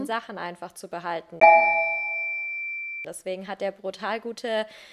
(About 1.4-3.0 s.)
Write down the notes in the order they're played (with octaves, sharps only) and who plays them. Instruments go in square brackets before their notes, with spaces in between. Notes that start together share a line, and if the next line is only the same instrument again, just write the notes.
[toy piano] E5 F5 G#5 [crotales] D7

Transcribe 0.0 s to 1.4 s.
Sachen einfach zu behalten.